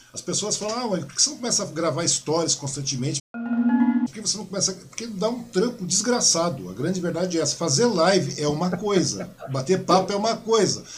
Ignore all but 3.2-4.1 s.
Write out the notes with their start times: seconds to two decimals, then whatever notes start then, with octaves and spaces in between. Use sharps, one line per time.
3.34 A#3
3.46 B3
3.53 A#3
3.57 B3
3.69 C#4
3.80 C4 D4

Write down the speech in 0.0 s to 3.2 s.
As pessoas falam, ah, por que você não começa a gravar stories constantemente?